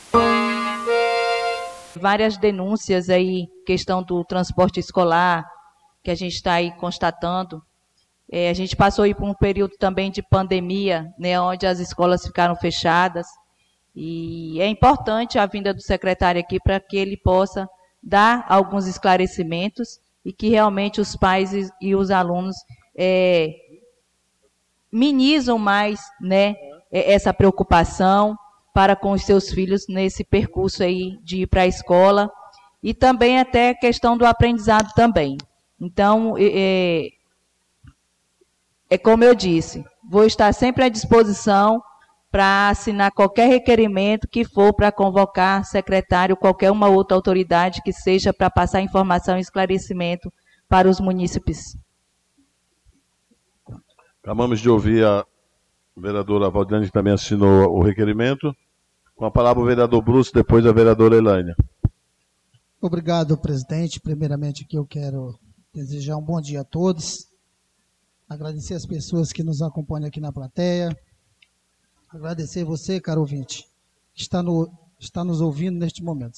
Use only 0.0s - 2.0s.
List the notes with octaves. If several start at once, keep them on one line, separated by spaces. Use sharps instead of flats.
G#3 A#3 G#4 D6
A#4 C5 F5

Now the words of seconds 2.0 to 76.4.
várias denúncias aí, questão do transporte escolar, que a gente está aí constatando, é, a gente passou por um período também de pandemia, né, onde as escolas ficaram fechadas. E é importante a vinda do secretário aqui para que ele possa dar alguns esclarecimentos e que realmente os pais e, os alunos é, minimizam mais né, essa preocupação para com os seus filhos nesse percurso aí de ir para a escola e também até a questão do aprendizado também. Então, é, é como eu disse, vou estar sempre à disposição para assinar qualquer requerimento que for para convocar secretário, qualquer uma outra autoridade que seja para passar informação e esclarecimento para os munícipes. Acabamos de ouvir a vereadora Valdane, que também assinou o requerimento. Com a palavra o vereador Bruce, depois a vereadora Elânia. Obrigado, presidente. Primeiramente aqui eu quero desejar um bom dia a todos. Agradecer as pessoas que nos acompanham aqui na plateia. Agradecer você, caro ouvinte, que está, no, está nos ouvindo neste momento.